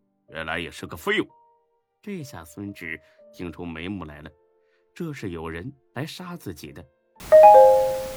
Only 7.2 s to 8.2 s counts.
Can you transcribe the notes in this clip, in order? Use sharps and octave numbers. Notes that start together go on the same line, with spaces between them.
D#5
G#5
C5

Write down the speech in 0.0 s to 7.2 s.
原来也是个废物。这下孙志听出眉目来了，这是有人来杀自己的。